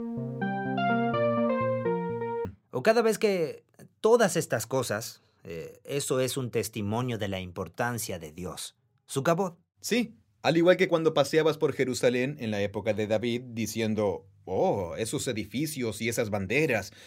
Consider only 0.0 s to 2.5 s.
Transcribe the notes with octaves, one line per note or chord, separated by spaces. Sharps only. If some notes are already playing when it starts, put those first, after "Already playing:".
Already playing: A#3
C3
G3 G5
C3
F5
A#3
A#2 D5
A#3
C5
A#2
F3 A#4
A#2
A#4